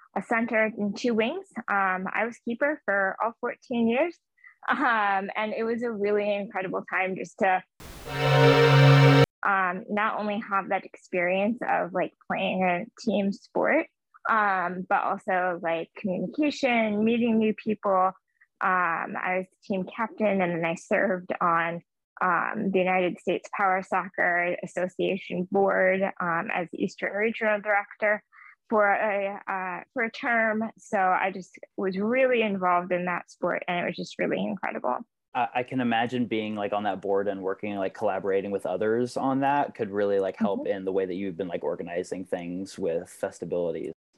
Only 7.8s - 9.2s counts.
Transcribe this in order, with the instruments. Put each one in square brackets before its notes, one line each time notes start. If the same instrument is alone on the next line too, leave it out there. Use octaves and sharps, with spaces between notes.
[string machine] C#3 A#4 C5 D5 F#5 E6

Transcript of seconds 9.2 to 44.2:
um, not only have that experience of like playing a team sport, um, but also like communication, meeting new people. Um, I was team captain and then I served on um, the United States Power Soccer Association board um, as Eastern Regional Director for a uh, for a term. So I just was really involved in that sport, and it was just really incredible. I can imagine being like on that board and working like collaborating with others on that could really like help mm-hmm. in the way that you've been like organizing things with festabilities.